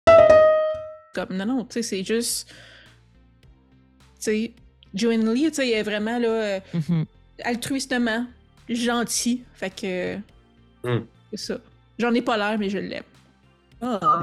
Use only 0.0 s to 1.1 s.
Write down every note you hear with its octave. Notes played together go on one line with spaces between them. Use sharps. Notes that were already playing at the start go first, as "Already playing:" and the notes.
E5
D#5
D#5